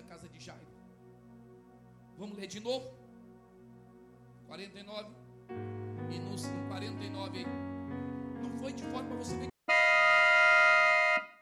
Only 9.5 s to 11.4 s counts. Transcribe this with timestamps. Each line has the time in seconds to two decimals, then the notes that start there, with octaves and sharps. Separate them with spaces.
9.69 D#5 F5 B5 D#6 F6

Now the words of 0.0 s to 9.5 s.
casa de Jairo. Vamos ler de novo? 49. E no 49 aí. Não foi de fora para você ver